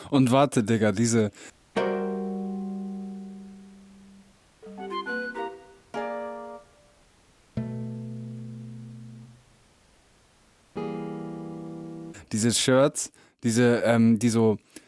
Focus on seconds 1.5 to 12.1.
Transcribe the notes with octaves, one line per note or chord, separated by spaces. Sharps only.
G3 F#4 A#4 C5 D5 E5
G3 A4
C4 G4 F#5
F4 C6
A#3 C4 B4 F#6
E4 G4 A#4 F5 A#5
A#3 G#4 D5
B2 A3
E3 G3 A#3 G#4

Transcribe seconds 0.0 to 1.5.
Und warte, Digga, diese,